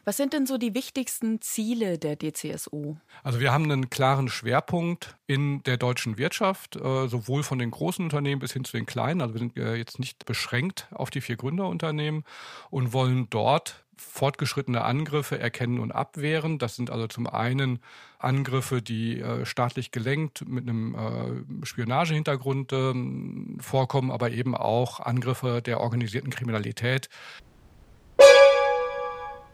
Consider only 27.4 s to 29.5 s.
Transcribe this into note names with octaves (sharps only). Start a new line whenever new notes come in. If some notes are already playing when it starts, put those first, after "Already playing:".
B4 C#5 G#5 D6 G#6